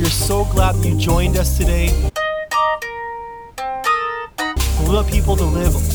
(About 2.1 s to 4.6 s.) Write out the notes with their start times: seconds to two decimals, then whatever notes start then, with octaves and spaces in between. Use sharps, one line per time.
2.16 D#5
2.51 D#5 A#5 D6
2.82 A#4
3.58 C4
3.84 A4 A#4 D#6
4.38 D#4 F#5 A#5 B5